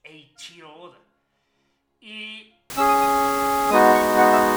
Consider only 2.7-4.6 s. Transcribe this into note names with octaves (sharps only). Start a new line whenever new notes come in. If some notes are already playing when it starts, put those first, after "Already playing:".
C#4 G#4 E6
D#6
D#6
G#3 B3 D#4 F#4 D#6
C#6
F#5
E5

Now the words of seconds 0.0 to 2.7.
Eiichiro Oda. Y